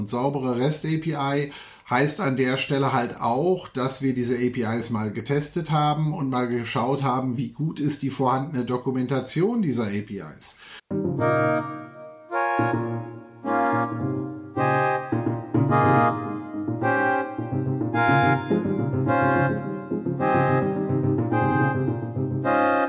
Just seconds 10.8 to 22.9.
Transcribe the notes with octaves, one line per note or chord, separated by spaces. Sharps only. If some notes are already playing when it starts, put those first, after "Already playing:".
D#3 G3
C#3 F3
A#2 C#3 A#3 D#4 A#4
F4 A#4 C#5 G#5
A#2
A#2
G#2 A#3 C#4 F4
A#2
A#2
G#2 C3
A#2 C#3 G4 C5 D#5 G#5
A#2
A#2
A#2 C#3
A#2 C#3 A#3 F4 G#4 D#5
C3 D#3
A#2
G#2
G#2
A#2
A#2 C#4 G4 C5 G5
G#2
A#2
G#2 C3
G#2 C3
A#2
A#2 F4 A#4 F5 G#5
A#2 C#3
C3 D#3
F3 G#3
D#3 G3
A#2 C#3
G#2 C3
A#2 C#4 F4 C5
G#2 C3
C#3 F3
F3 G#3
D#3 G3
F3 G#3
C#3 F3
D#3 G3 C4 G4 C5 D#5 G#5
C#3 F3
C3 D#3
D#3 G3
D#3 G3
C3 D#3
G#2 C3
A#2
A#2 G#4 C5 G5
G#2 C3
C3 D#3
A#2 C#3
G#2 C3
A#2
A#2
G#2 C3
G#2 C3
G#2 C#4 F4 C5 D#5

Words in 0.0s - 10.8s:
Und saubere REST-API Heißt an der Stelle halt auch, dass wir diese APIs mal getestet haben und mal geschaut haben, wie gut ist die vorhandene Dokumentation dieser APIs.